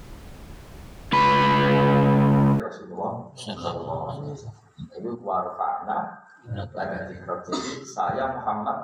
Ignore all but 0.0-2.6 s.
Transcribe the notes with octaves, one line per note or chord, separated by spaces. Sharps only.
C#2 B4